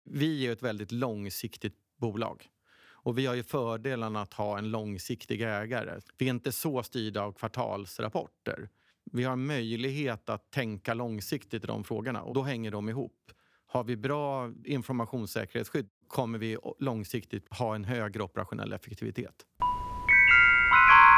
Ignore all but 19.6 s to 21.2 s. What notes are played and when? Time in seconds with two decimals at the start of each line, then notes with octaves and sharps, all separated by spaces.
19.62 B5
20.09 G6 B6 C#7
20.28 F6 B6 C7 E7 F7
20.71 B5 C6 E6 F#6 B6 D#7
20.87 A#5 C6 C#6 G#6 D7 D#7